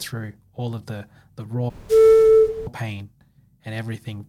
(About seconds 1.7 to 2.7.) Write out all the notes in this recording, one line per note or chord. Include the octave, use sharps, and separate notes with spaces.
A4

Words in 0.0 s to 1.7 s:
through all of the the raw